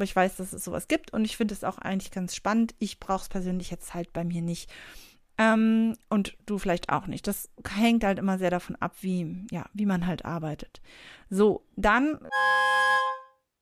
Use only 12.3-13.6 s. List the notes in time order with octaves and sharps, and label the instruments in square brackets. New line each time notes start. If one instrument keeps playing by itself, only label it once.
[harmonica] C5 G#5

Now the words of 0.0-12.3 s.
ich weiß, dass es sowas gibt und ich finde es auch eigentlich ganz spannend. Ich brauche es persönlich jetzt halt bei mir nicht. Ähm, und du vielleicht auch nicht. Das hängt halt immer sehr davon ab, wie, ja, wie man halt arbeitet. So, dann